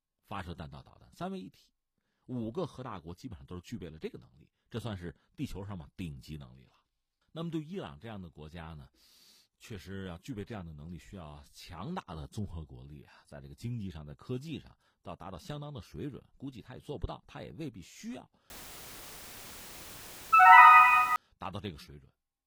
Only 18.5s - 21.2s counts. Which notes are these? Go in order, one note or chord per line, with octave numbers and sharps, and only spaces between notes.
E6
F#5
A#5
B5
D#6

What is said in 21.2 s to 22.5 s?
达到这个水准。